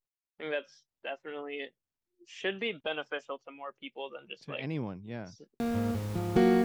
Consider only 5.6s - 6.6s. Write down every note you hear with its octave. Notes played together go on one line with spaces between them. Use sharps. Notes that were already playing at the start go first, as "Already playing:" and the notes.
Already playing: A#3
G#2
G#2
F3
F#3 A#3 F#4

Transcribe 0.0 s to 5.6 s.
I think that's definitely should be beneficial to more people than just to like anyone yeah